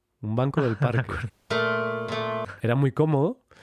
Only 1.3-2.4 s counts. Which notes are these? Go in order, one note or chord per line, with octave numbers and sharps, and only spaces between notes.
A#2 A3 A#4
A#2 A3